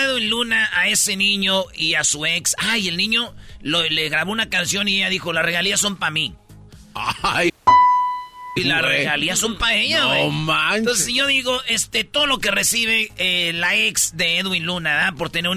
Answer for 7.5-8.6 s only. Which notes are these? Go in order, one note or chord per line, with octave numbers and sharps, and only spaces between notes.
B5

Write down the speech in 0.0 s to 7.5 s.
dado en Luna a ese niño y a su ex. Ay, el niño le grabó una canción y ella dijo, las regalías son para mí. Ay,